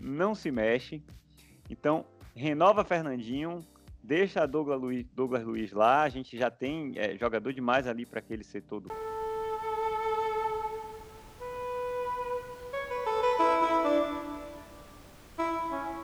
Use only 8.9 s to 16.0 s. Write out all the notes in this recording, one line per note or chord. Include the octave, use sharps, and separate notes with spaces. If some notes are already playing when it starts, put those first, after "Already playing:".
Already playing: A4
B4
C#5
B4
A4
B4
E4
E4
D4
E4
C#4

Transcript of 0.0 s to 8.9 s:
não se mexe. Então, renova Fernandinho, deixa Douglas Luiz, Douglas Luiz lá. A gente já tem é, jogador demais ali para aquele setor do